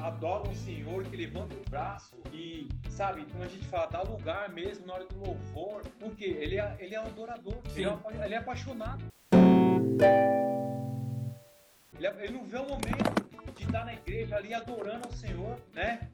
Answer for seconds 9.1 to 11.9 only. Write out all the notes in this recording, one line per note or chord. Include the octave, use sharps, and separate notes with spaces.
A2 C3 F#3
B4 D5 G5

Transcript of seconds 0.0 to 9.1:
adoram o Senhor, que levantam o braço e, sabe, quando a gente fala, dá lugar mesmo na hora do louvor, porque ele é, ele é um adorador, ele é, ele é, apaixonado,